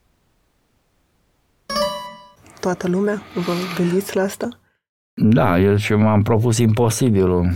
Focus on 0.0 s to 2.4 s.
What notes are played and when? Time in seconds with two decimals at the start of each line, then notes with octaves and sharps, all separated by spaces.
1.70 C#5
1.76 D5
1.82 B5